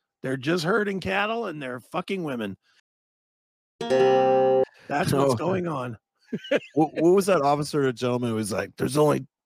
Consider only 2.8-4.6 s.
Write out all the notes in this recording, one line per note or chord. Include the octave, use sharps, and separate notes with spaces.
A#3
C3
G3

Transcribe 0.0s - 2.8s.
They're just herding cattle and they're fucking women.